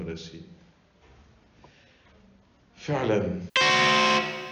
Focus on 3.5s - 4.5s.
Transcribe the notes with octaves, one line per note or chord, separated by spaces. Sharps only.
F#4 C5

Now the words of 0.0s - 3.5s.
لا شيء. فعلا